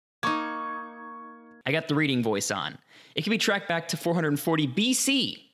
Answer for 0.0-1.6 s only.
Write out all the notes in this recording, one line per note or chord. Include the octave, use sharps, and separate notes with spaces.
A#3 D#4 C#6 G#6